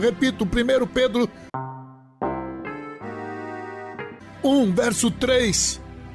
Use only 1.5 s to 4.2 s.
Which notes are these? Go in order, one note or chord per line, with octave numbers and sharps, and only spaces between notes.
C3
C2 C3 E4 F4 C5
D3 G#4 A4 C5
G#2 A#3 D#4 F#4 G4
G#4 A#4